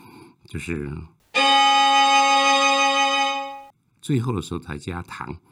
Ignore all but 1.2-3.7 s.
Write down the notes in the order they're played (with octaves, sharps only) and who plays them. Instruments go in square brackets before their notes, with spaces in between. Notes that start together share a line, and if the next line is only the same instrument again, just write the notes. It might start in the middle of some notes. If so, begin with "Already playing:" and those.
[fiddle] C#4 D#6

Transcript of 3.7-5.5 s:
最后的时候才加糖